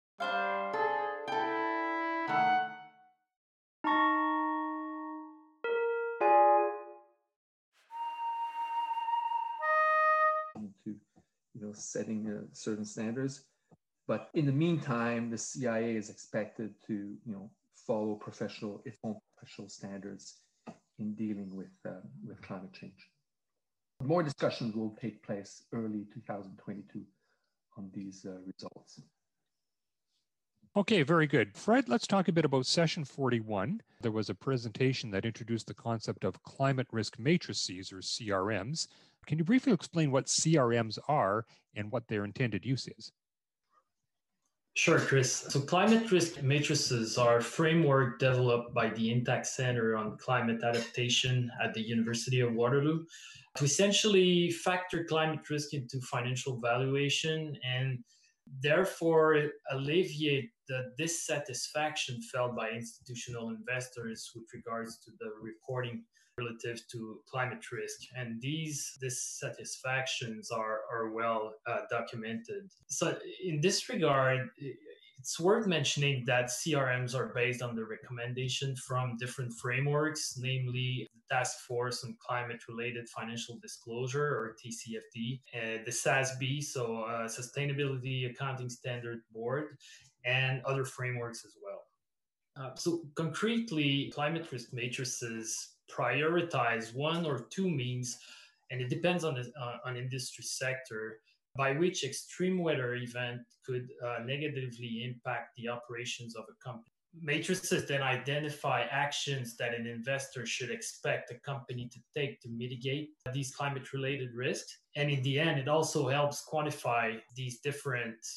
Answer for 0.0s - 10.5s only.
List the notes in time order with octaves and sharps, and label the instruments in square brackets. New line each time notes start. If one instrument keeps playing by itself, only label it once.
[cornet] G3 [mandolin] D4 C5 F5
[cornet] G#4 [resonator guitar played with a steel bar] A4
[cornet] E4 [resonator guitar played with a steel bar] A4 G5
[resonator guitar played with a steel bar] D#3 A3 [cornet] F#5
[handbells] D#4 A5 A#5 C#6 A#6
A#4
F4 G#4 D5 F5 G#5
[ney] A#5
[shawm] D#5